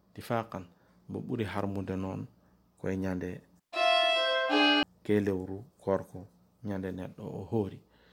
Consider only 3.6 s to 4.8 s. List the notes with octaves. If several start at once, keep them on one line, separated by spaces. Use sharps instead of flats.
F4 E5
C5
D4 G#4 G5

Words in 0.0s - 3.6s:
difaqan mo ɓuri harmude noon koye ñande